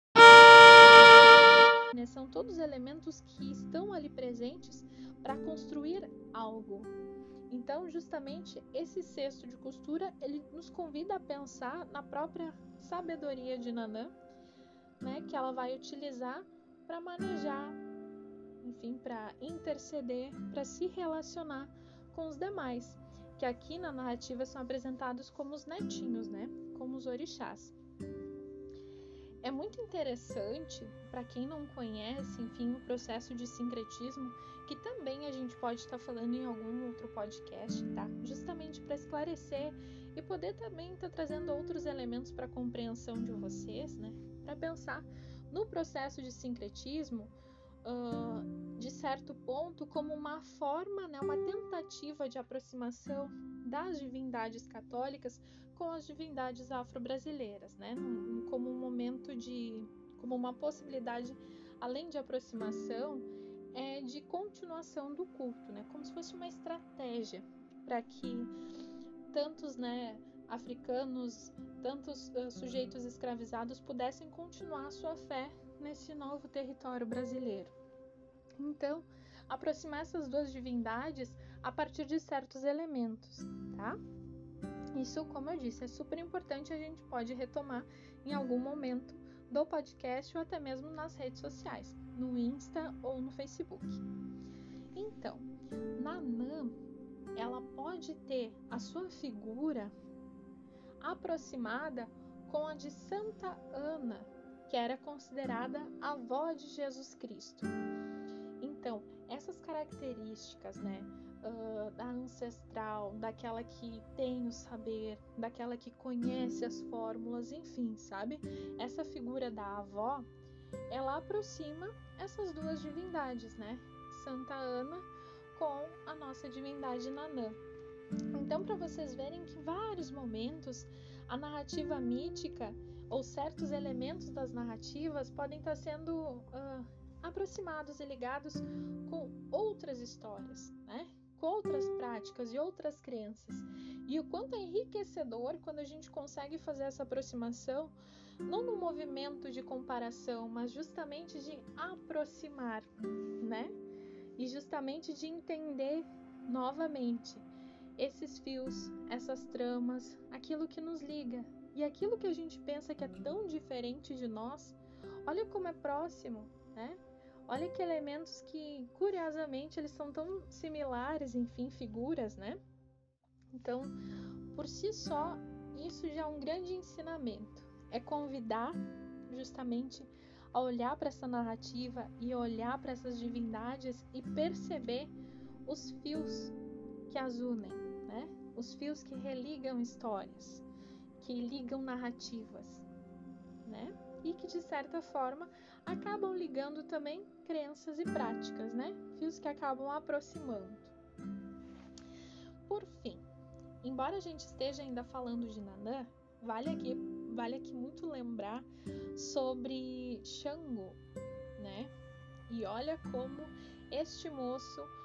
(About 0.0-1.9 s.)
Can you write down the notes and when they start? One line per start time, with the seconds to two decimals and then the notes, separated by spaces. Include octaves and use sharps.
0.18 A#4 D5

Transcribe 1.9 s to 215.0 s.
né? São todos elementos que estão ali presentes para construir algo. Então, justamente esse cesto de costura, ele nos convida a pensar na própria sabedoria de Nanã, né, que ela vai utilizar para manejar, enfim, para interceder, para se relacionar com os demais, que aqui na narrativa são apresentados como os netinhos, né, como os orixás. É muito interessante para quem não conhece, enfim, o processo de sincretismo, que também a gente pode estar tá falando em algum outro podcast, tá? Justamente para esclarecer e poder também estar tá trazendo outros elementos para a compreensão de vocês, né? Para pensar no processo de sincretismo, uh, de certo ponto, como uma forma, né, uma tentativa de aproximação das divindades católicas com as divindades afro-brasileiras, né? Como um momento de, como uma possibilidade, além de aproximação, é de continuação do culto, né? Como se fosse uma estratégia para que tantos, né, africanos, tantos uh, sujeitos escravizados pudessem continuar sua fé nesse novo território brasileiro. Então, aproximar essas duas divindades a partir de certos elementos, tá? Isso, como eu disse, é super importante, a gente pode retomar em algum momento do podcast ou até mesmo nas redes sociais, no Insta ou no Facebook. Então, Nanã, ela pode ter a sua figura aproximada com a de Santa Ana, que era considerada avó de Jesus Cristo. Então, essas características, né, uh, da ancestral, daquela que tem o saber, daquela que conhece as fórmulas, enfim, sabe? Essa figura da avó, ela aproxima essas duas divindades, né? Santa Ana com a nossa divindade Nanã. Então, para vocês verem que vários momentos a narrativa mítica ou certos elementos das narrativas podem estar sendo uh, aproximados e ligados com outras histórias, né? com outras práticas e outras crenças. E o quanto é enriquecedor quando a gente consegue fazer essa aproximação, não no movimento de comparação, mas justamente de aproximar, né? E justamente de entender novamente esses fios, essas tramas, aquilo que nos liga. E aquilo que a gente pensa que é tão diferente de nós, olha como é próximo, né? Olha que elementos que, curiosamente, eles são tão similares, enfim, figuras, né? Então, por si só, isso já é um grande ensinamento. É convidar justamente a olhar para essa narrativa e olhar para essas divindades e perceber os fios que as unem, né? Os fios que religam histórias, que ligam narrativas, né? e que de certa forma acabam ligando também crenças e práticas, né? Fios que acabam aproximando. Por fim, embora a gente esteja ainda falando de Nanã, vale aqui, vale aqui muito lembrar sobre Xangu, né? E olha como este moço,